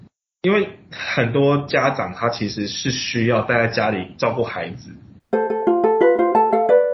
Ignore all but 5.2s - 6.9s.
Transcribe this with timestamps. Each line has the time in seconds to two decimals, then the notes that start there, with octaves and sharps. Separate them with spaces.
5.33 A4 C5
5.50 A4
5.67 F4
5.84 A4
6.01 F4 B4
6.19 F4 C5
6.35 A4 A5
6.52 A4 F5
6.69 B4 D5